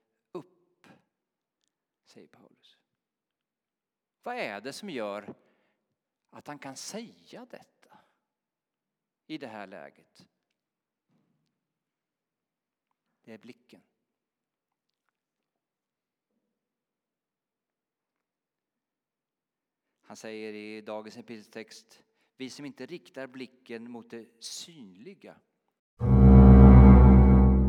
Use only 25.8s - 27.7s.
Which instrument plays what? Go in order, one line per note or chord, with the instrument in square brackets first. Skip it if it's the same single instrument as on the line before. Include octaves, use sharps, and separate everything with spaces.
[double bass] C2 B2